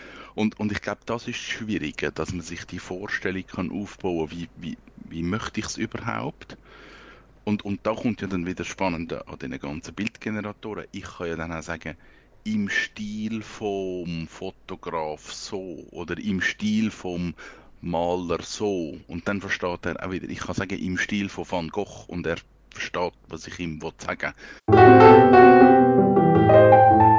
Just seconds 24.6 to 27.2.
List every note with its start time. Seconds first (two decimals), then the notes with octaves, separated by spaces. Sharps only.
24.68 A2 G4
24.77 F#4
24.87 C4
25.00 A4
25.05 B2 G4
25.24 B2
25.33 F#4
25.42 C4
25.60 C4 G4
25.79 B2
25.98 G3
26.16 E3 G4
26.35 A2 G4
26.49 D#5
26.53 A2 C5
26.72 A2 G5
26.90 A2
27.00 A5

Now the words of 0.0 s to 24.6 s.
Und, und ich glaube, das ist das Schwierige, dass man sich die Vorstellung kann aufbauen, wie, wie, wie möchte ich es überhaupt? Und, und da kommt ja dann wieder das Spannende an diesen ganzen Bildgeneratoren. Ich kann ja dann auch sagen, im Stil vom Fotograf so oder im Stil vom Maler so. Und dann versteht er auch wieder, ich kann sagen, im Stil von Van Gogh und er versteht, was ich ihm will sagen